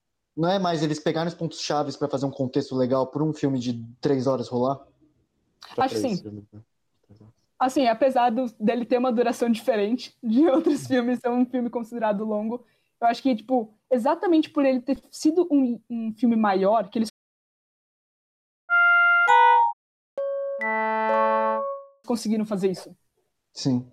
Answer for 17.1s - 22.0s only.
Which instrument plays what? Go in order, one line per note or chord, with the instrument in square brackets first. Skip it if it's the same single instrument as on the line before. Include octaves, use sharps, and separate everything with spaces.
[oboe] F5
[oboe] B4 [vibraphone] G#5 A#5
[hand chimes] C#5
[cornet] A3 [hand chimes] B6
[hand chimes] C#5 C#6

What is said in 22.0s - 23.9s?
conseguiram fazer isso. Sim.